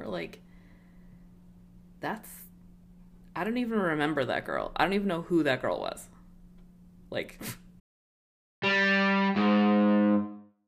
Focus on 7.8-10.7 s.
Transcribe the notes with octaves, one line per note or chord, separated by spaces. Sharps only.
G3
G#2